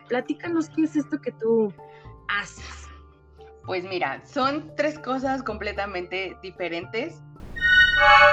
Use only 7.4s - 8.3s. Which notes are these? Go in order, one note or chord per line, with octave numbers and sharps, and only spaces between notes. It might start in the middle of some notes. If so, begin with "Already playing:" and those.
F#6 A#6
D5 G#5 C#6 E6 F#6 C#7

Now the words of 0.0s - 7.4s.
Platícanos qué es esto que tú haces. Pues mira, son tres cosas completamente diferentes